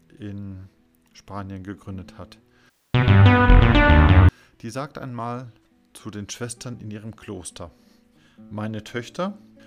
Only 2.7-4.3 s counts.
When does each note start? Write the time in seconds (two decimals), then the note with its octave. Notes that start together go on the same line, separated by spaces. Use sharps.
2.94 B2
3.08 G2
3.26 B3
3.48 F1
3.62 A#2
3.75 D4
3.89 D#2
4.09 F#2